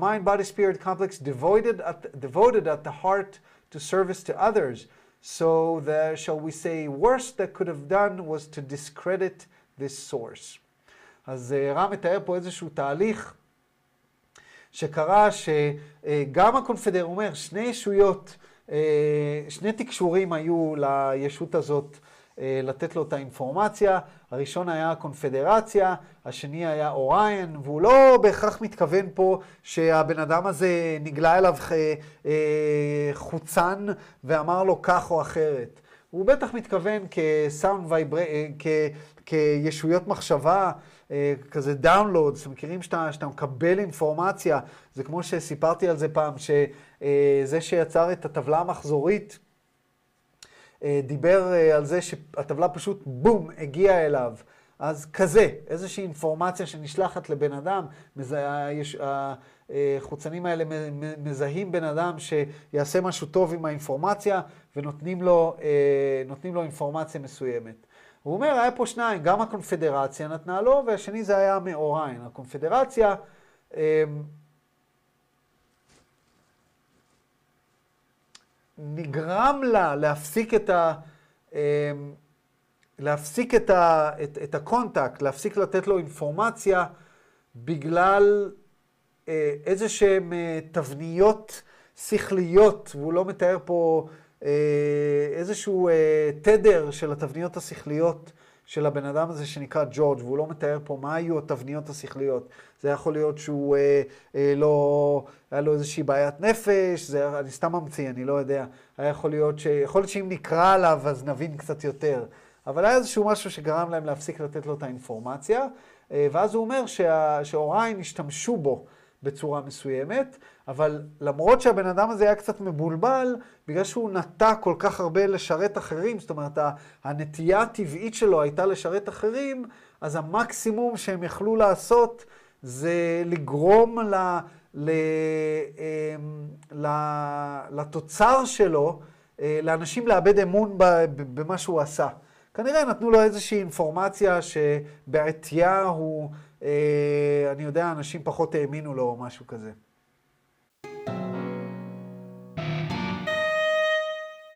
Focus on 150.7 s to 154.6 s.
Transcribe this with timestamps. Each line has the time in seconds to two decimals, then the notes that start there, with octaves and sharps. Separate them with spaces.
150.84 G#4
151.07 B2 F#3 C4 E5 E6
151.33 A#3 B3 C#4
152.58 D#3 F4 E5
152.90 A#2 F#3 D4 A#4 F5 G#5
153.27 D#5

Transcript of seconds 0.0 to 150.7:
mind-body-spirit complex devoted at, devoted at the heart to service to others. So the, shall we say, worst that could have done was to discredit this source. אז רם מתאר פה איזשהו תהליך שקרה שגם הקונפדר אומר, שני ישויות, שני תקשורים היו לישות הזאת לתת לו את האינפורמציה. הראשון היה הקונפדרציה, השני היה אוריין, והוא לא בהכרח מתכוון פה שהבן אדם הזה נגלה אליו חוצן ואמר לו כך או אחרת. הוא בטח מתכוון כסאונד וייבר... כ... כישויות מחשבה, כזה דאונלוד, אתם מכירים שאתה, שאתה מקבל אינפורמציה, זה כמו שסיפרתי על זה פעם, שזה שיצר את הטבלה המחזורית, דיבר על זה שהטבלה פשוט בום, הגיעה אליו. אז כזה, איזושהי אינפורמציה שנשלחת לבן אדם, החוצנים האלה מזהים בן אדם שיעשה משהו טוב עם האינפורמציה ונותנים לו, לו אינפורמציה מסוימת. הוא אומר, היה פה שניים, גם הקונפדרציה נתנה לו, והשני זה היה מאוריין. הקונפדרציה, נגרם לה להפסיק את ה... להפסיק את, ה, את, את ה contact, להפסיק לתת לו אינפורמציה בגלל אה, איזה שהן אה, תבניות שכליות, והוא לא מתאר פה איזשהו אה, תדר של התבניות השכליות של הבן אדם הזה שנקרא ג'ורג', והוא לא מתאר פה מה היו התבניות השכליות. זה יכול להיות שהוא אה, אה, לא, היה לו איזושהי בעיית נפש, זה, אני סתם ממציא, אני לא יודע. היה יכול להיות ש... יכול להיות שאם נקרא עליו אז נבין קצת יותר. אבל היה איזשהו משהו שגרם להם להפסיק לתת לו את האינפורמציה, אה, ואז הוא אומר שה, שאוריין השתמשו בו בצורה מסוימת, אבל למרות שהבן אדם הזה היה קצת מבולבל, בגלל שהוא נטה כל כך הרבה לשרת אחרים, זאת אומרת, הנטייה הטבעית שלו הייתה לשרת אחרים, אז המקסימום שהם יכלו לעשות זה לגרום ל, ל, אמ, ל, לתוצר שלו, אה, לאנשים לאבד אמון במה שהוא עשה. כנראה נתנו לו איזושהי אינפורמציה שבעטייה הוא, אה, אני יודע, אנשים פחות האמינו לו או משהו כזה.